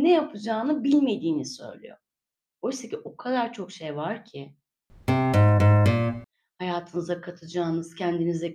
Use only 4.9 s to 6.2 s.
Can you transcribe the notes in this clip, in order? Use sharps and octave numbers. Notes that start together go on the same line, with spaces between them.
C3
G#2
G#2
A#2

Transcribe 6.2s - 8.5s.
hayatınıza katacağınız, kendinize